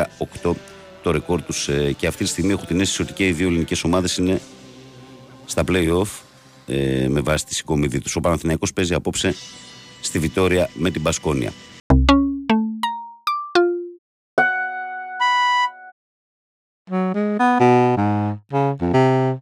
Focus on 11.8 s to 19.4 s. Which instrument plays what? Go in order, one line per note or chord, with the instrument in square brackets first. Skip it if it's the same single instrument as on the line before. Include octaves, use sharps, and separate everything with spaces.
[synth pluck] C2
C#4
A3
A#5
D6
F4
[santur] F#5
[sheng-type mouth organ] B5
[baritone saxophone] F#3
G#3
B3
B2
G#2
C#3
F2
C3